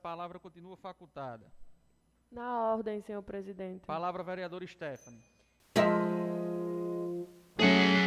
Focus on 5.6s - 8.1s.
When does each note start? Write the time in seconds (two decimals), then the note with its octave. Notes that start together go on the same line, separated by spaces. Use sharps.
5.76 F3 G#3 A#4 D#5 E5
7.59 F#3 A3 C#4 G#4 F#5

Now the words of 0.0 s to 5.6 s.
Palavra continua facultada. Na ordem, senhor presidente. Palavra, vereador Stephanie.